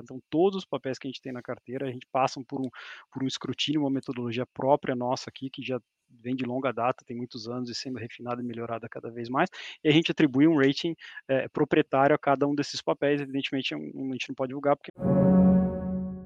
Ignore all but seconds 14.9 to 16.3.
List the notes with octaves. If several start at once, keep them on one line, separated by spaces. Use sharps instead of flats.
F1 D#2 C#3 F#3